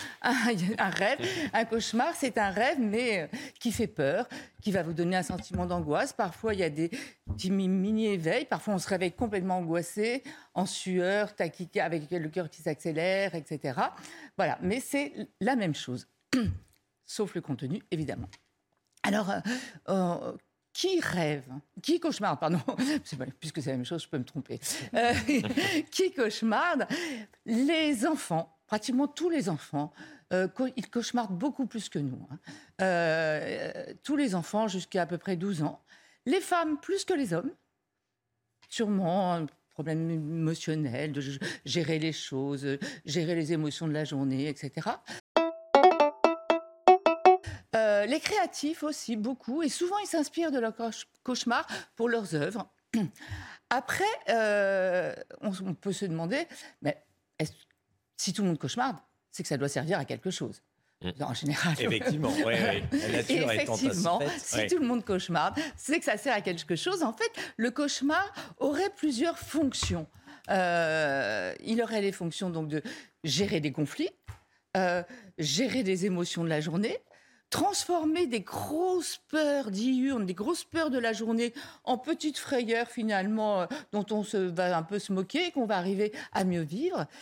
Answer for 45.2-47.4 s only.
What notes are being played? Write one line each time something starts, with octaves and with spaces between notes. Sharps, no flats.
E4
C#4
F#4
E4
D4
E4
E4
F#4
E4
F#4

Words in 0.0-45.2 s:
Un, rêve, un cauchemar, c'est un rêve, mais euh, qui fait peur, qui va vous donner un sentiment d'angoisse. Parfois, il y a des petits mini-éveils. Parfois, on se réveille complètement angoissé, en sueur, avec le cœur qui s'accélère, etc. Voilà. Mais c'est la même chose. Sauf le contenu, évidemment. Alors, euh, euh, qui rêve, qui cauchemarde, pardon, puisque c'est la même chose, je peux me tromper, euh, qui cauchemarde Les enfants, pratiquement tous les enfants, euh, ils cauchemardent beaucoup plus que nous. Hein. Euh, tous les enfants jusqu'à à peu près 12 ans. Les femmes plus que les hommes, sûrement problème émotionnel, de gérer les choses, gérer les émotions de la journée, etc.